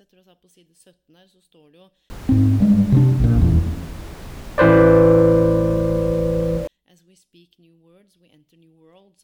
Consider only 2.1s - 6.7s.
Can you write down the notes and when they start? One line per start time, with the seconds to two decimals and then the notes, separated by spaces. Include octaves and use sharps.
2.29 G#2 C4
2.60 G2 G#3
2.92 C3 C4 D4
3.20 A#1 A#2
3.38 D#1 E2
4.58 A1 E3 B4 C5 D5